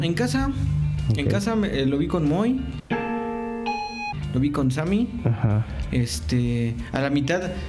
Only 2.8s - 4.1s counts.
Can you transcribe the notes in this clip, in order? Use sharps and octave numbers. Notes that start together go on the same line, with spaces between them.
A#3 G#4 A4
G#5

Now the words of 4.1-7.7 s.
lo vi con Sammy. Ajá. Este, a la mitad